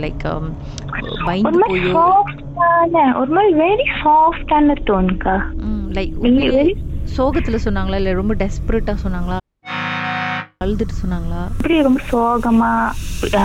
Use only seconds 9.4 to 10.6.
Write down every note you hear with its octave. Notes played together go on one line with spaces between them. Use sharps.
G#2 D#3 F#3 B3 F#5
F#5